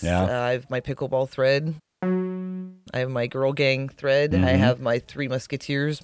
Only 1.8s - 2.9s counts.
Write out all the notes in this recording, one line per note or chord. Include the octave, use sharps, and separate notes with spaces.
F#3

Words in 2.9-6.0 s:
I have my girl gang thread. I Mm-hmm. have my three musketeers.